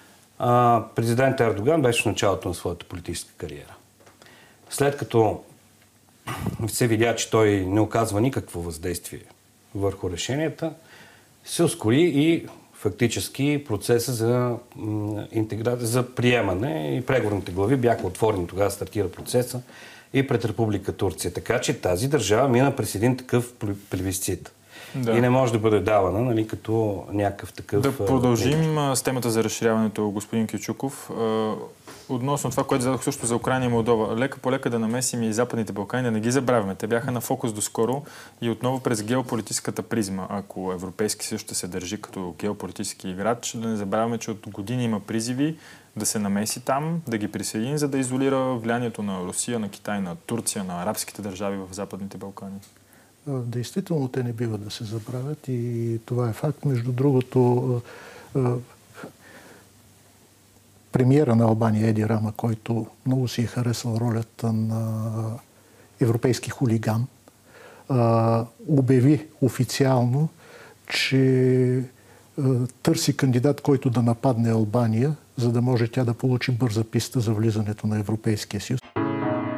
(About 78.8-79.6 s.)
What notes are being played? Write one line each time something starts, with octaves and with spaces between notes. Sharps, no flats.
A2 C#3
G#2 B2